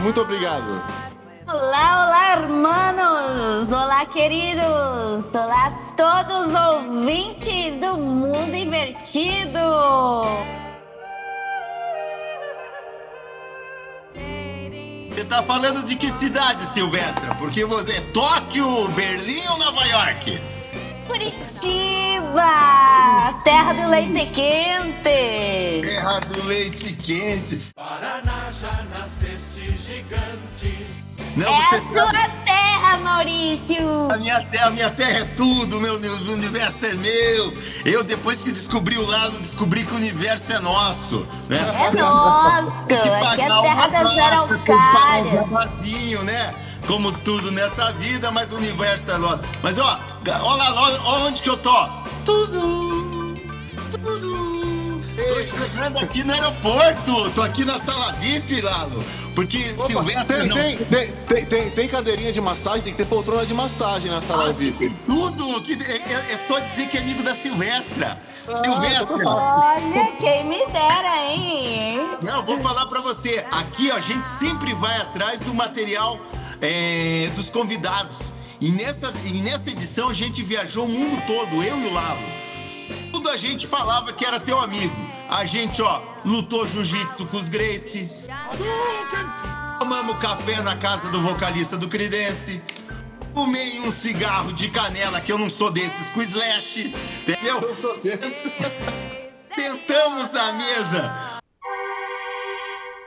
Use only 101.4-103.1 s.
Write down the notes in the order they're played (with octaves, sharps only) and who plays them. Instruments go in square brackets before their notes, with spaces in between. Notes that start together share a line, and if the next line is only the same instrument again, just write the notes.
[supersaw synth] G4 B4 G5 A#5 C6 C#6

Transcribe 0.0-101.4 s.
Muito obrigado. Olá, olá, hermanos! Olá, queridos! Olá, todos os ouvintes do Mundo Invertido! Você tá falando de que cidade, Silvestra? Porque você é Tóquio, Berlim ou Nova York? Curitiba! Terra do leite quente! Terra do leite quente! Paraná já nasceste gigante. Não, é você a sua sabe, terra, Maurício! a minha terra, a minha terra é tudo, meu o universo é meu. Eu depois que descobri o lado, descobri que o universo é nosso, né? É nosso! Tem que Aqui é a pagar terra das tem pagar araucárias! jabazinho, né? Como tudo nessa vida, mas o universo é nosso. Mas ó, olha lá, olha onde que eu tô. Tudo, tudo. Tô chegando aqui no aeroporto. Tô aqui na sala VIP, Lalo. Porque Silvestre Tem, não tem, tem, tem, tem, tem cadeirinha de massagem, tem que ter poltrona de massagem na sala Ah, VIP. tem tudo. Que, é, é- só dizer que é amigo da Silvestra. Silvestra. Olha, quem me dera, hein? Não, vou falar pra você. Aqui, ó, a gente sempre vai atrás do material é, dos convidados. E nessa, e nessa edição a gente viajou o mundo todo, eu e o Lalo. A gente falava que era teu amigo. A gente, ó, lutou jiu-jitsu com os Gracie. Tomamos café na casa do vocalista do Creedence. Fumei um cigarro de canela, que eu não sou desses, com Slash. Entendeu? Sentamos à mesa